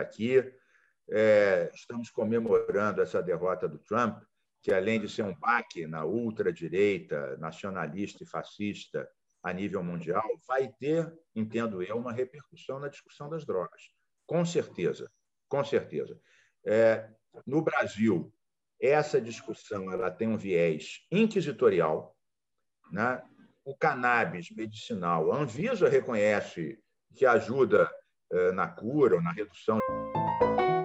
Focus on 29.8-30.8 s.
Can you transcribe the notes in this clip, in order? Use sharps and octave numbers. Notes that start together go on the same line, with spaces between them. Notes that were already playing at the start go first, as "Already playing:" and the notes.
Already playing: C5 C6
A1
A2 E3 A5
A#5
A1 B4 B5
F#4 F#5
E3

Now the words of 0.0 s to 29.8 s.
aqui é, estamos comemorando essa derrota do Trump, que além de ser um baque na ultradireita, nacionalista e fascista a nível mundial, vai ter, entendo eu, uma repercussão na discussão das drogas. Com certeza, com certeza. É, no Brasil, essa discussão ela tem um viés inquisitorial. Né? O cannabis medicinal, a Anvisa reconhece que ajuda é, na cura ou na redução